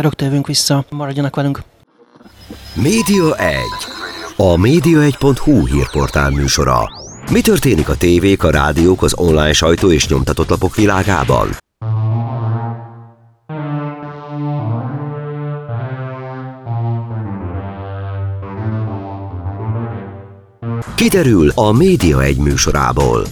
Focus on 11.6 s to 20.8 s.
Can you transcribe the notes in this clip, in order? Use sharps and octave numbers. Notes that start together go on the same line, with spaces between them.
A2
A2
A#2
C3
A#2
A2
A#2
D#3
D3
D3
A2
A#2
C3
D3
A#2
C3
A#2
A2
G2
F2
G2
G2
A2
A2
G2
F2
G2
A2
A#2
G2
A#2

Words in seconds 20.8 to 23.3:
Kiderül a Média 1 műsorából.